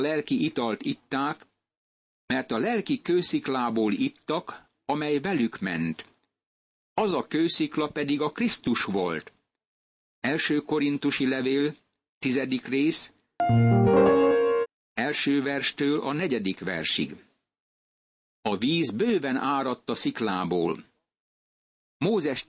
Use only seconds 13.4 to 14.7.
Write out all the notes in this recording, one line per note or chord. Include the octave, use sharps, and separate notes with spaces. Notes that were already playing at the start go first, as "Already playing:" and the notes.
Already playing: F5
A#2
G3
A#4
C#4 C5
C#5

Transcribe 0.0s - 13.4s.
lelki italt itták, mert a lelki kősziklából ittak, amely velük ment. Az a kőszikla pedig a Krisztus volt. Első korintusi levél, tizedik rész,